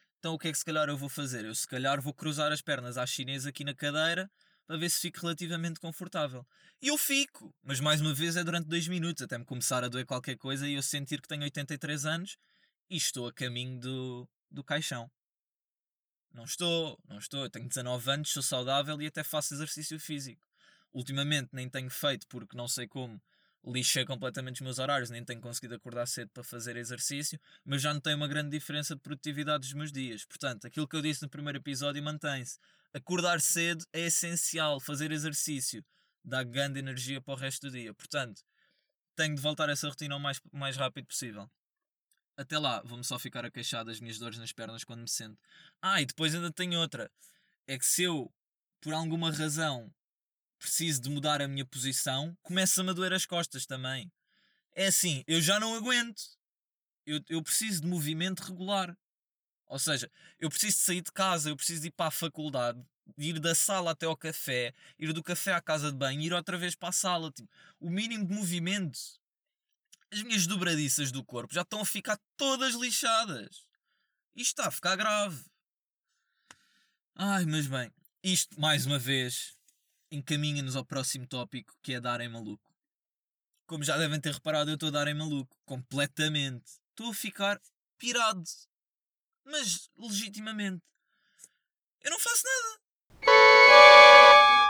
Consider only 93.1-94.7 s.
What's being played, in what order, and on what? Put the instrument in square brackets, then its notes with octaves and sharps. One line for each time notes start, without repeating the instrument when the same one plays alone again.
[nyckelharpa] A4 [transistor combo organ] B4 C#5 [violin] C#7
[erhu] D5 [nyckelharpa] G#5 D6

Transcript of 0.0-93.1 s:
então o que é que se calhar eu vou fazer? Eu se calhar vou cruzar as pernas à chinesa aqui na cadeira para ver se fico relativamente confortável. E eu fico, mas mais uma vez é durante dois minutos, até me começar a doer qualquer coisa e eu sentir que tenho 83 anos e estou a caminho do, do caixão. Não estou, não estou. Eu tenho 19 anos, sou saudável e até faço exercício físico. Ultimamente nem tenho feito porque não sei como lixei completamente os meus horários, nem tenho conseguido acordar cedo para fazer exercício, mas já notei uma grande diferença de produtividade dos meus dias. Portanto, aquilo que eu disse no primeiro episódio mantém-se. Acordar cedo é essencial, fazer exercício dá grande energia para o resto do dia. Portanto, tenho de voltar a essa rotina o mais, mais rápido possível. Até lá, vou-me só ficar a queixar das minhas dores nas pernas quando me sento. Ah, e depois ainda tenho outra. É que se eu, por alguma razão, preciso de mudar a minha posição, começa-me a doer as costas também. É assim, eu já não aguento. Eu, eu preciso de movimento regular. Ou seja, eu preciso de sair de casa, eu preciso de ir para a faculdade ir da sala até ao café, ir do café à casa de banho, ir outra vez para a sala. Tipo, o mínimo de movimento. As minhas dobradiças do corpo já estão a ficar todas lixadas. Isto está a ficar grave. Ai, mas bem, isto mais uma vez encaminha-nos ao próximo tópico que é dar em maluco. Como já devem ter reparado, eu estou a dar em maluco. Completamente. Estou a ficar pirado. Mas legitimamente. Eu não faço nada.